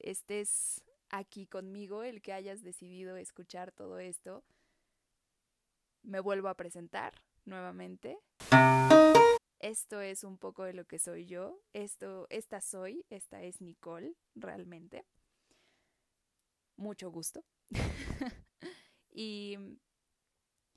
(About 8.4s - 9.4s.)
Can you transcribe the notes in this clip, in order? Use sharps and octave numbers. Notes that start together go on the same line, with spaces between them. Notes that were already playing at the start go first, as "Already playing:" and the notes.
C3
D#4
A#4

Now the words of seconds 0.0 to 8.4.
estés aquí conmigo, el que hayas decidido escuchar todo esto. Me vuelvo a presentar nuevamente.